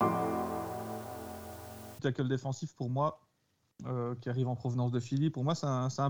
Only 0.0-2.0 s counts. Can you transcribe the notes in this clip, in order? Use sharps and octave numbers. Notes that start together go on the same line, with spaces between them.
F1 F2 A2 F#4 C6 D6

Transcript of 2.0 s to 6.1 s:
tackle défensif, pour moi, euh, qui arrive en provenance de Philly. Pour moi, c'est un,